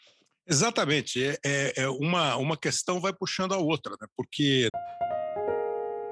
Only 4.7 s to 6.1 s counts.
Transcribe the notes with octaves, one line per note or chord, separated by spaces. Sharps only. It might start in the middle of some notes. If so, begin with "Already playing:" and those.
F5
F5
D#5
G#4
A#4